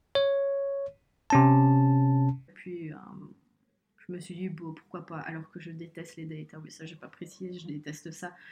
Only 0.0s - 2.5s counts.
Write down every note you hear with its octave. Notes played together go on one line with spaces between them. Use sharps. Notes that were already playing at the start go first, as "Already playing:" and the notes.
C#5
C3 C#4 A5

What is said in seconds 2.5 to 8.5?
puis euh, je me suis dit, bon, pourquoi pas, alors que je déteste les dates. Ah oui, ça, j'ai pas précisé, je déteste ça.